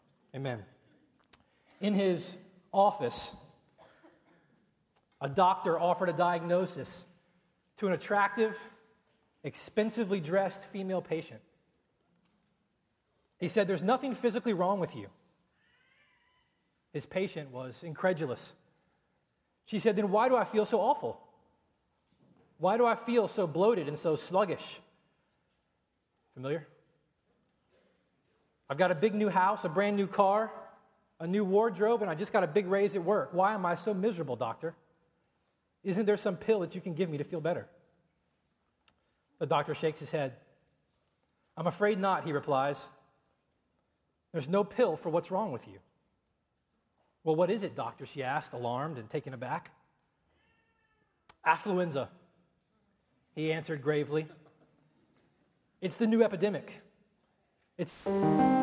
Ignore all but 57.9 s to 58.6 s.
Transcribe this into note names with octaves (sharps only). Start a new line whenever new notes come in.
G3
D#3
C4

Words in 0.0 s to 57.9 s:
Amen. In his office, a doctor offered a diagnosis to an attractive, expensively dressed female patient. He said, There's nothing physically wrong with you. His patient was incredulous. She said, Then why do I feel so awful? Why do I feel so bloated and so sluggish? Familiar? I've got a big new house, a brand new car, a new wardrobe, and I just got a big raise at work. Why am I so miserable, doctor? Isn't there some pill that you can give me to feel better? The doctor shakes his head. I'm afraid not, he replies. There's no pill for what's wrong with you. Well, what is it, doctor? She asked, alarmed and taken aback. Affluenza, he answered gravely. It's the new epidemic. It's